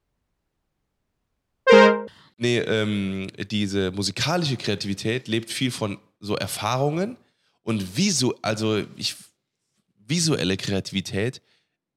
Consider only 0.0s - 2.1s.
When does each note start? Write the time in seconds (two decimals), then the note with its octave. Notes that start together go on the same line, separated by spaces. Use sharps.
1.67 C5
1.69 A#4
1.72 G#3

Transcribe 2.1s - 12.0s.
nee, ähm, diese musikalische Kreativität lebt viel von so Erfahrungen und visu also ich, visuelle Kreativität